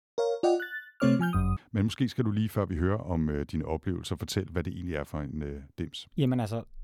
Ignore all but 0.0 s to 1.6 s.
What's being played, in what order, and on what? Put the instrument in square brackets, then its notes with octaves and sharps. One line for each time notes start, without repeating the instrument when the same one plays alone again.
[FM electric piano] A#4 C#5 F5
F4 D5 D#5 F#5 G5
F#6 A6
C3 A3 C4 C#5 D6 F6
F3 G#5 F6 G6
G1 F#2 D#6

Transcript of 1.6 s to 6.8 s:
Men måske skal du lige, før vi hører om øh, dine oplevelser, fortælle, hvad det egentlig er for en øh, dims. Jamen altså,